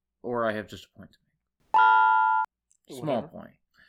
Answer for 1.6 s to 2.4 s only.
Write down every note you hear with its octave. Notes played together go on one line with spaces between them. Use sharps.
A5 B5 F6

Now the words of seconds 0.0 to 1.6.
or i have just a point to